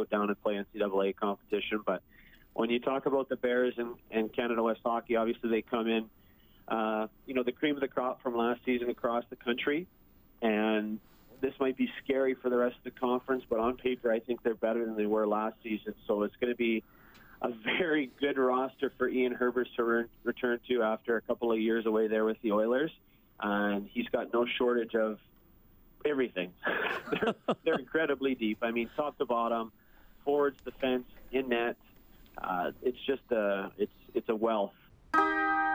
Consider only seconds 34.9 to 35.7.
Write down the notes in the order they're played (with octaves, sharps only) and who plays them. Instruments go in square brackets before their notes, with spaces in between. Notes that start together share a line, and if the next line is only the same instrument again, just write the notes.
[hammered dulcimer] D#4 G4